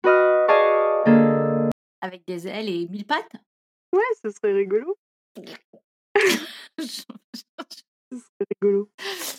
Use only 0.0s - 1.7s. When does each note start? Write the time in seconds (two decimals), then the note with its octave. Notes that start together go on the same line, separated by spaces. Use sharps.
0.04 F#4 B4 D#5 F6
0.48 G#4 D5 D#5 F5 A5 C#6
1.05 D3 A#3 G#4 A4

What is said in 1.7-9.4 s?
Avec des ailes et mille pattes Ouais, ce serait rigolo. C'est rigolo.